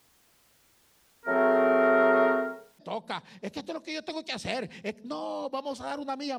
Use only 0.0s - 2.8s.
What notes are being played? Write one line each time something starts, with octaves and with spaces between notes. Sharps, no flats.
F#3 A3 C4 G#4 A#4